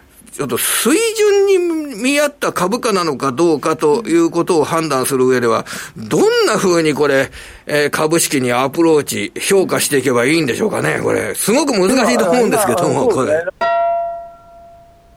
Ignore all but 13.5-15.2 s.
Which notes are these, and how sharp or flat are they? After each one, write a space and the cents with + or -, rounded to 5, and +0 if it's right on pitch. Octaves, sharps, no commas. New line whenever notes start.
F5 -40 A#5 +35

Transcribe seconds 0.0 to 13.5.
ちょっと水準に見合った株価なのかどうかということを判断する上では、どんな風にこれ、えー、株式にアプローチ、評価していけばいいんでしょうかね、これ。すごく難しいと思うんですけども、これ。